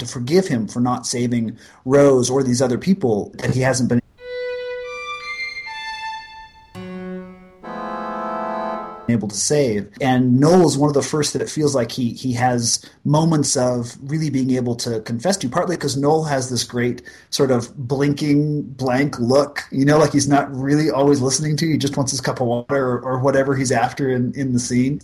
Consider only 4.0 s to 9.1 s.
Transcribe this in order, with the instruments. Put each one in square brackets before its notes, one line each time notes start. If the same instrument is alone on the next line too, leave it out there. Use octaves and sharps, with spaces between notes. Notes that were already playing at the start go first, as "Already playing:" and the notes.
[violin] B4
D6
C7
A5
[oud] F#3
[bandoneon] F3 G#3 A3 B3 E4 A4